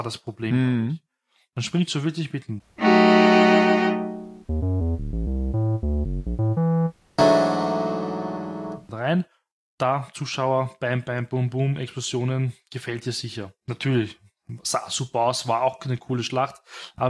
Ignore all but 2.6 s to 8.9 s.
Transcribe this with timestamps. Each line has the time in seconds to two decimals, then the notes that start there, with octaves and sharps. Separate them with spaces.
2.80 F#3 A3 D#4 F#4 G4 D#5
4.49 D#2
4.62 F#2
4.80 E2
4.98 D1
5.12 A1
5.26 C2
5.53 A2
5.82 D2
6.05 F#1
6.26 A#1
6.38 A2
6.57 E3
7.19 G#2 E3 F#3 A3 D4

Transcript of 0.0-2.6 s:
das Problem. Mhm. Man springt so wirklich mitten